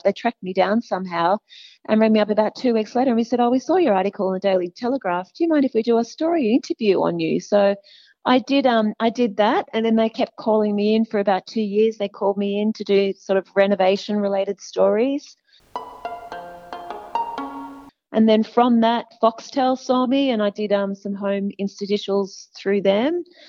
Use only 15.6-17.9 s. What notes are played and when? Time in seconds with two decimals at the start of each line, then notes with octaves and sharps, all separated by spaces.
15.76 B5
16.05 F5
16.32 F3
16.73 F4
16.90 G#3
17.15 A#5
17.38 C#4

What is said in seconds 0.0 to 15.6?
They tracked me down somehow and rang me up about two weeks later and we said, Oh, we saw your article in the Daily Telegraph. Do you mind if we do a story interview on you? So I did um I did that and then they kept calling me in for about two years. They called me in to do sort of renovation related stories.